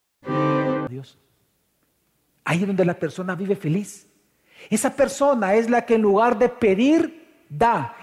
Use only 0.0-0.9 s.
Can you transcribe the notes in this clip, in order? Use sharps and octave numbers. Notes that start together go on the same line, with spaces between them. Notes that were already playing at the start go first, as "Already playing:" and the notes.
D3 C4 D#4 G4 B4 C5